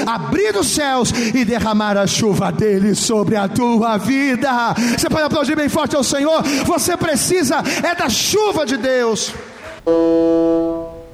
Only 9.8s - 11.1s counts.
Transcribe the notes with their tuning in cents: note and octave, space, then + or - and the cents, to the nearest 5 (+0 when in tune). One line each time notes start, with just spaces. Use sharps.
E3 +5